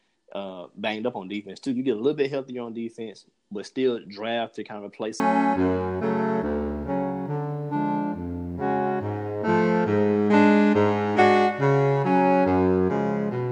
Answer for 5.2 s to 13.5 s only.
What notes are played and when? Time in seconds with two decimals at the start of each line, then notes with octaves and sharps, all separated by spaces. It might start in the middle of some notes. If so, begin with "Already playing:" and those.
Already playing: F#3 A3 C#4
5.56 F#2
5.99 C#3 F#3 A3
6.42 D2
6.85 C#3 F#3 C#4
7.28 D3
7.71 F3 G#3 D4
8.15 F2
8.58 C#3 G#3 C#4 F#4
9.01 G#2
9.43 F3 A3
9.87 G#2
10.30 G#3 D4
10.73 G#2
11.16 G#3 D4 F#4
11.60 C#3
12.02 F#3 C#4
12.46 F#2
12.89 C#3 F3 G#3
13.31 B2